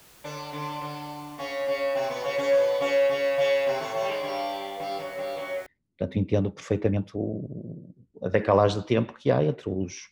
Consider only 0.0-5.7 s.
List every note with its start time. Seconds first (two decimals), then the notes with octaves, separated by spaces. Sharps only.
0.24 D3 D4
0.53 D3 D4
0.81 D3 D4
1.38 C#3 C#4
1.67 C#3 C#4
1.95 C3 C4
2.09 B2 B3
2.23 C#3 C#4
2.38 C#3 C#4
2.52 B2 B3
2.80 C#3 C#4
3.09 C#3 C#4
3.38 C#3 C#4
3.67 C3 C4
3.80 A2 A3
3.95 A2 A3
4.02 G3
4.09 G#2 G#3
4.23 G2 G3
4.80 G2 G3
4.99 F#2 F#3
5.18 G2 G3
5.37 F#2 F#3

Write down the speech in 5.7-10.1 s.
Portanto, entendo perfeitamente o, a decalagem de tempo que há entre os